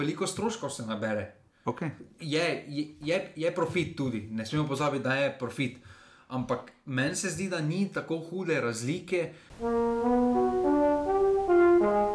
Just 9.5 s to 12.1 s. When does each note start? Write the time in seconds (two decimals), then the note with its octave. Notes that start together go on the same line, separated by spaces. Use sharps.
9.62 A#3
10.02 B3
10.35 F#4
10.64 D4
11.07 G4
11.48 F4
11.81 G#3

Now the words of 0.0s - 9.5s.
veliko stroškov se nabere. Okay. Je, je, je profit tudi, ne smemo pozabiti, da je profit. Ampak meni se zdi, da ni tako hude razlike,